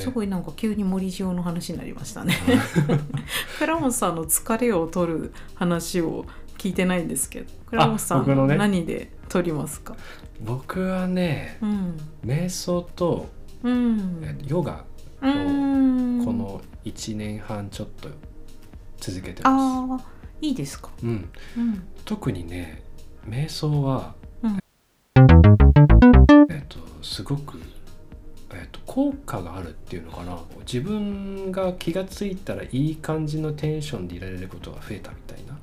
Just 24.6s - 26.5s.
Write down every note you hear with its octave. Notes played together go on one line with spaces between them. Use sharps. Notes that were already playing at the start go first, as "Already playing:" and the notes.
C3
E2
G#2
C#2
D3
A1
B3
C2
D4